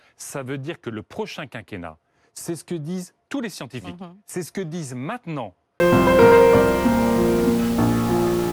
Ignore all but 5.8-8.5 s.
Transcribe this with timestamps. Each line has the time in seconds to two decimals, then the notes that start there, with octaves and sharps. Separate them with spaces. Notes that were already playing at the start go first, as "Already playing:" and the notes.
Already playing: F3 C5
5.92 C2
6.07 C5
6.19 C2 A#4
6.32 C5
6.53 C2 D5
6.85 A#2
7.16 F3
7.46 A#2
7.78 A#1
8.09 F3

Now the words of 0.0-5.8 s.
Ça veut dire que le prochain quinquennat, c'est ce que disent tous les scientifiques. Mhm. C'est ce que disent maintenant,